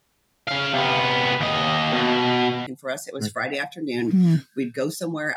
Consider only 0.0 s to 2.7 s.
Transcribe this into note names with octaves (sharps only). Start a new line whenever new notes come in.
C#3 F5
C3 B3
D#2 D#5
B2